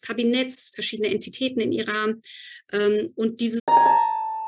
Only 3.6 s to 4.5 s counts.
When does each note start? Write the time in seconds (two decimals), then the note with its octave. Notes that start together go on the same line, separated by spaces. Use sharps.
3.68 A#5
3.77 G#5
3.86 A5